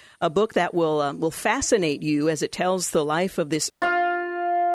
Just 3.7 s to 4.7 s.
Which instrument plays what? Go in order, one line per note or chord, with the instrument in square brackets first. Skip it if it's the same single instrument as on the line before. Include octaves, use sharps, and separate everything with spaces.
[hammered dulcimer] F4 F5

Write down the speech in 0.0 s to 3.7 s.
a book that will, uh, will fascinate you as it tells the life of this